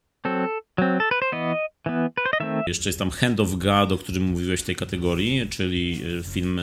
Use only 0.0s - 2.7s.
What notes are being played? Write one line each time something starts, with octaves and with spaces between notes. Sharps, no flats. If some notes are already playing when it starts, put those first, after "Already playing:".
F#3 C4 A4
F#3 C4
A4
B4
C5
E3 B3 D#5
E3 B3
B4
C5
D#5
D#3 A3 C4 E5